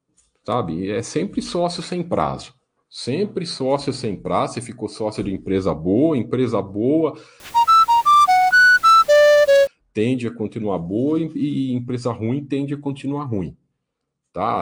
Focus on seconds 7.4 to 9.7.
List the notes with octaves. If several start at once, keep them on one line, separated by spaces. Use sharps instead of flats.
A#5
E6
A#5
D6
F#5
F#6
E6
D5
C#5